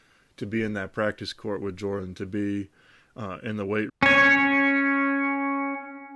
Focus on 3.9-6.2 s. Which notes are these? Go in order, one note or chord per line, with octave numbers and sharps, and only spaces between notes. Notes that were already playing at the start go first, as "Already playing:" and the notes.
C#4 C#5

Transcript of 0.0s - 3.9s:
to be in that practice court with Jordan, to be uh, in the weight